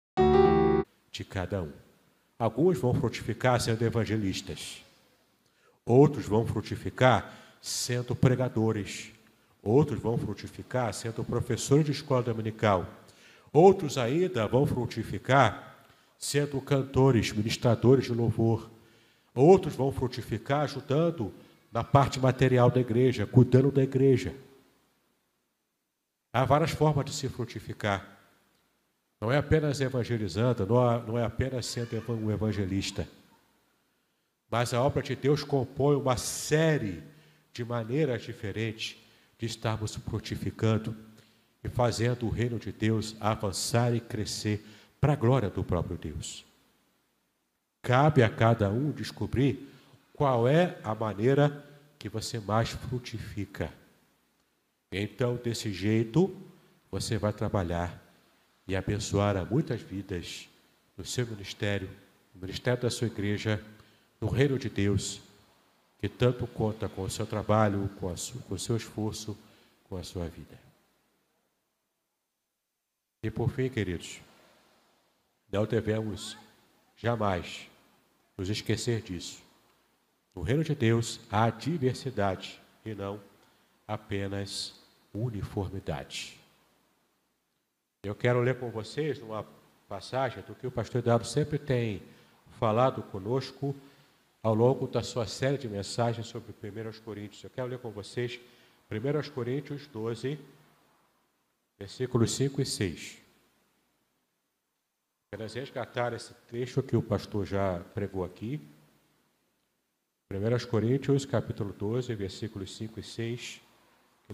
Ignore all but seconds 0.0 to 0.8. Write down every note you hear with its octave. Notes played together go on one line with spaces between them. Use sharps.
D2 F#4
G4
E3 F#4